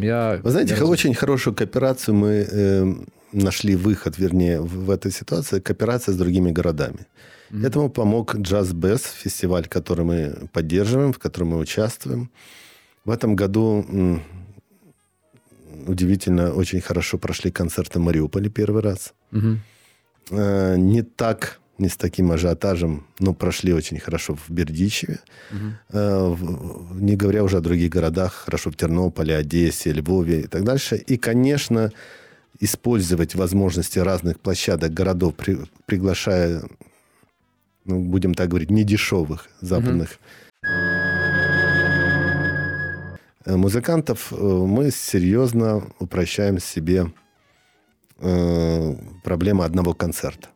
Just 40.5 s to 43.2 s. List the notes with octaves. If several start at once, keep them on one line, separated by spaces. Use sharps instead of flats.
F#2 D3 F3 G#6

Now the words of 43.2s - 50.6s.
э, музыкантов, э, мы серьезно упрощаем себе э, проблему одного концерта.